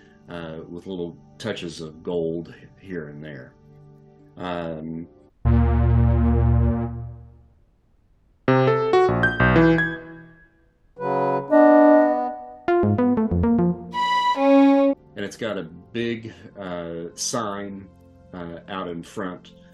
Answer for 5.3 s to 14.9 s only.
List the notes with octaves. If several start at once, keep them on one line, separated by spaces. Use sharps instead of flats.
D2 A#2
C3
A4
F#4
A#1
G6
B1
E3
G#6
C#3 F#3 B4
B3 D4 D#5
F4
G#2
B3
A3
F2
A#3
F3
B5
C#4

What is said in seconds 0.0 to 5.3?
uh, with little touches of gold here and there. Um,